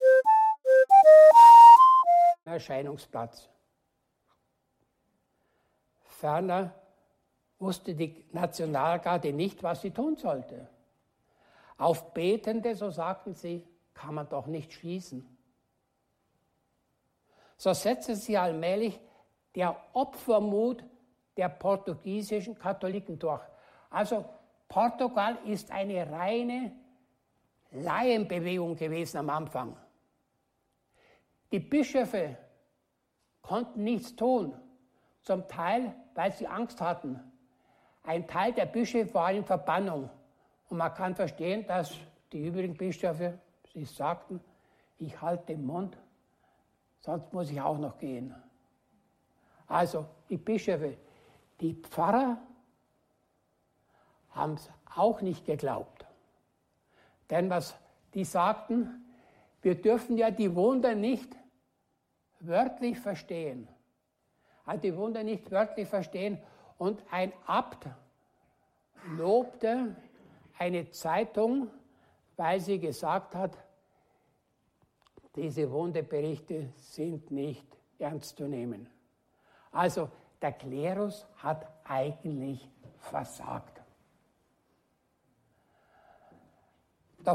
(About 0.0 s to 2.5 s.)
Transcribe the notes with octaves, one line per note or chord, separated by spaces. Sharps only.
C5
A5
C5
G5
D#5
A#5
C6
F5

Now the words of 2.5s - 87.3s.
Erscheinungsplatz. Ferner wusste die Nationalgarde nicht, was sie tun sollte. Auf Betende, so sagten sie, kann man doch nicht schießen. So setzte sie allmählich der Opfermut der portugiesischen Katholiken durch. Also Portugal ist eine reine Laienbewegung gewesen am Anfang. Die Bischöfe konnten nichts tun, zum Teil, weil sie Angst hatten. Ein Teil der Bischöfe war in Verbannung. Und man kann verstehen, dass die übrigen Bischöfe, sie sagten, ich halte den Mund, sonst muss ich auch noch gehen. Also die Bischöfe, die Pfarrer haben es auch nicht geglaubt. Denn was die sagten, wir dürfen ja die Wunder nicht wörtlich verstehen. Also die Wunder nicht wörtlich verstehen. Und ein Abt lobte eine Zeitung, weil sie gesagt hat, diese Wunderberichte sind nicht ernst zu nehmen. Also der Klerus hat eigentlich versagt. Der